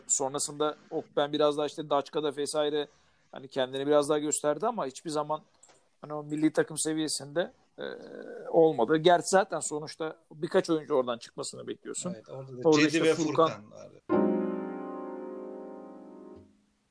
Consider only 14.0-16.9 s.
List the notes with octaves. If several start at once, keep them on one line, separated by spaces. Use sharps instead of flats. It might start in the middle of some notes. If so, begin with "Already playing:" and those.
F#3 G#3 C4 D4 D#4 F4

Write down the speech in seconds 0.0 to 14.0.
Sonrasında Okben biraz daha işte Daçka'da vesaire hani kendini biraz daha gösterdi ama hiçbir zaman hani o milli takım seviyesinde e, olmadı. Gerçi zaten sonuçta birkaç oyuncu oradan çıkmasını bekliyorsun. Evet, orada da Orada Cedi işte ve Furkan- Furkan, var.